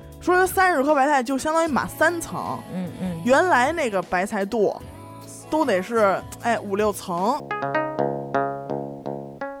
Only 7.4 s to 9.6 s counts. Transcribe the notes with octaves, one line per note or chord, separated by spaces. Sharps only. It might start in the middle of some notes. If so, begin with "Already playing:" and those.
Already playing: C#2
G#4
C#3
D#4
C#2
C#3
C#2
C#2
C#4